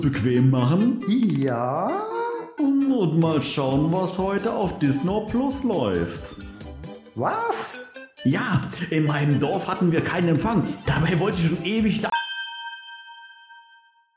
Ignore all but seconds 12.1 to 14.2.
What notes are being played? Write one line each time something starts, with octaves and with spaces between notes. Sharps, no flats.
A#5 G6 G7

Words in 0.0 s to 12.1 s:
bequem machen Ja? und mal schauen, was heute auf Disney Plus läuft. Was? Ja, in meinem Dorf hatten wir keinen Empfang. Dabei wollte ich schon ewig da